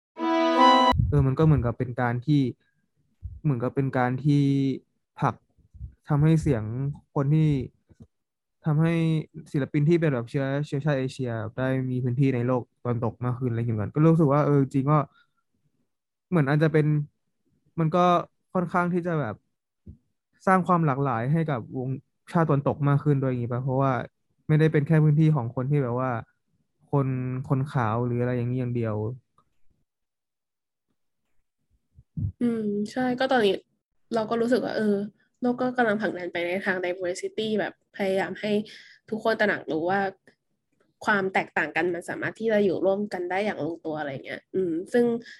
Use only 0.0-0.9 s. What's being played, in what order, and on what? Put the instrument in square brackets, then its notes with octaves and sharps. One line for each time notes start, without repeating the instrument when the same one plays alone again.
[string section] B3 E4
[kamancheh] C4 B5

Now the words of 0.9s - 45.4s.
เออมันก็เหมือนกับเป็นการที่เหมือนกับเป็นการที่ผลักทำให้เสียงคนที่ทำให้ศิลปินที่เป็นแบบเชื้อเชื้อชาติเอเชีย ได้มีพื้นที่ในโลกตะวันตกมากขึ้นอะไรอย่างเงี้ยก็รู้สึกว่าเออจริงก็เหมือนอาจจะเป็นมันก็ค่อนข้างที่จะแบบสร้างความหลากหลายให้กับวงชาติตะวันตกมากขึ้นโดยอย่างนี้ป่ะเพราะว่าไม่ได้เป็นแค่พื้นที่ของคนที่แบบว่าคนคนขาวหรืออะไรอย่างนี้อย่างเดียวอืม ใช่ก็ตอนนี้เราก็รู้สึกว่า เออ โลกก็กำลังผลักดันไปในทาง diversity แบบพยายามให้ ทุกคนตระหนักรู้ว่าความแตกต่างกันมันสามารถที่จะอยู่ร่วมกันได้อย่างลงตัวอะไรเงี้ย อืม ซึ่ง